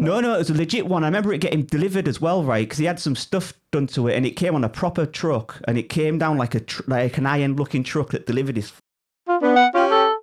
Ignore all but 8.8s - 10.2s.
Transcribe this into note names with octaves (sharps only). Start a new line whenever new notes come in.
F4
B3 D4
F#5
C#4 F4 G4
A4